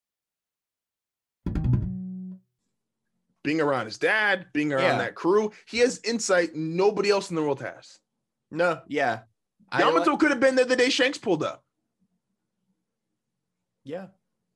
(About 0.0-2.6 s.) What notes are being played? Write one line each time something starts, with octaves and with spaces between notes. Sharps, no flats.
G2
D#3
B2
G#2
F#3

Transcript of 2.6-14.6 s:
being around his dad, being around Yeah. that crew, he has insight nobody else in the world has. No, yeah, Yamato like- could have been there the day Shanks pulled up. yeah,